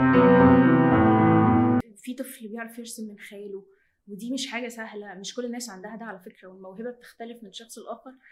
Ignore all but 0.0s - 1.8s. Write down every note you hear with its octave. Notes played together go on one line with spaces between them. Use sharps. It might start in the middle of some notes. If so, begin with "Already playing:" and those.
Already playing: C3 C4
F#3 B3
C3
E3
A2
E3
B2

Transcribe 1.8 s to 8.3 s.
في- طفل بيعرف يرسم من خياله ودي مش حاجة سهلة. مش كل الناس عندها ده على فكرة والموهبة بتختلف من شخص لآخر.